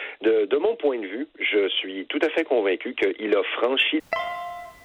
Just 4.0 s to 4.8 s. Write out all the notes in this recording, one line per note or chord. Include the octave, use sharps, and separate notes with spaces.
E5 F5 C6